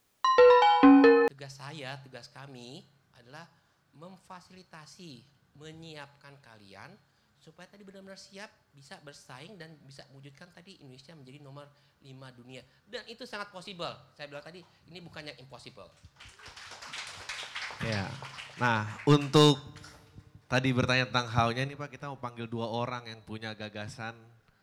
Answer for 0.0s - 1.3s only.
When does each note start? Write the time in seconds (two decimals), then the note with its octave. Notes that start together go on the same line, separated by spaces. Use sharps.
0.24 C6
0.38 B4
0.50 B5
0.62 G#5
0.83 C#4
1.04 A#4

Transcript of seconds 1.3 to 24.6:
tugas saya, tugas kami adalah memfasilitasi, menyiapkan kalian supaya tadi benar-benar siap bisa bersaing dan bisa mewujudkan tadi Indonesia menjadi nomor 5 dunia dan itu sangat possible. Saya bilang tadi ini bukan yang impossible. Ya. Nah, untuk tadi bertanya tentang how-nya nih Pak, kita mau panggil dua orang yang punya gagasan